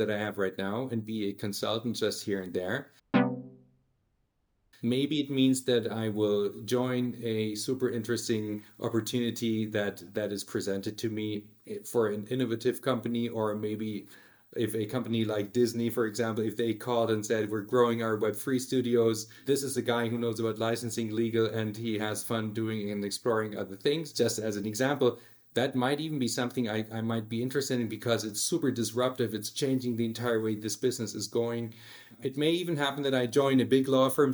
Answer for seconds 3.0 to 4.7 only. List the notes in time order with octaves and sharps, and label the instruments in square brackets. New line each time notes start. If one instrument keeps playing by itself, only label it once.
[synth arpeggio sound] C3 G3 B3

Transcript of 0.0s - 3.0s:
that I have right now and be a consultant just here and there.